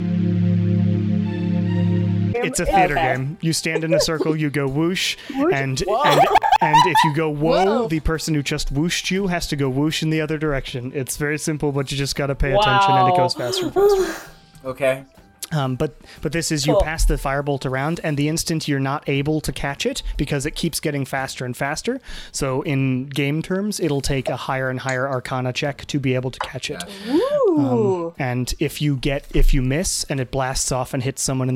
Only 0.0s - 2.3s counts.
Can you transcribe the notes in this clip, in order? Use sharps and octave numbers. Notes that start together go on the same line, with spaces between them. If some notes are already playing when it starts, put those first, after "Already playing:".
Already playing: G#2 F3
A5
A#5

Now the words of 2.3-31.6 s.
game. It's a theater Okay. game. You stand in a circle. You go whoosh, and and and if you go whoa, Whoa. the person who just whooshed you has to go whoosh in the other direction. It's very simple, but you just got to pay attention, and it goes faster and faster. Okay. Um, but but this is you pass the firebolt around, and the instant you're not able to catch it because it keeps getting faster and faster. So in game terms, it'll take a higher and higher Arcana check to be able to catch it. Ooh. And if you get if you miss and it blasts off and hits someone in